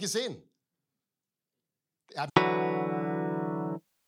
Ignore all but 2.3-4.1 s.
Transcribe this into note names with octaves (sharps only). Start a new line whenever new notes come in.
D3 E3 F#3 F#4 B4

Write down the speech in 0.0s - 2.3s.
gesehen. Er hat